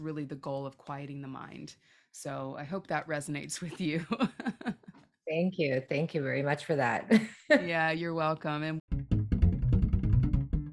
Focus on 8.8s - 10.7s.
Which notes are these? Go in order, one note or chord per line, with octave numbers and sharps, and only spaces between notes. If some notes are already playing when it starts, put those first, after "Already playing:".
C#3
G#2
F#2
F2
C#3
B2
F#2
G#2
F#2
G#2
B2
D3
C#3
D3